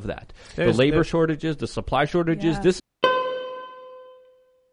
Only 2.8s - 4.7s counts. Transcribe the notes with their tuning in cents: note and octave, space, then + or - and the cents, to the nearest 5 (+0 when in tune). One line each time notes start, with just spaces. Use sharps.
C5 -40